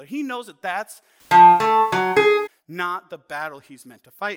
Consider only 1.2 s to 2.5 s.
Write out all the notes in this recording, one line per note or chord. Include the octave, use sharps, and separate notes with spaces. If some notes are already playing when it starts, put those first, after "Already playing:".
F3
A3
F#3
G#4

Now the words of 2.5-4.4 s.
not the battle he's meant to fight.